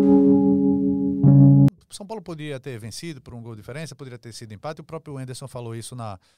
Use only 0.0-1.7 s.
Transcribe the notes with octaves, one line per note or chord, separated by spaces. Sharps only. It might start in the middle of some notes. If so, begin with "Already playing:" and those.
Already playing: G3 C#4 G#4
C#3 G3 C#4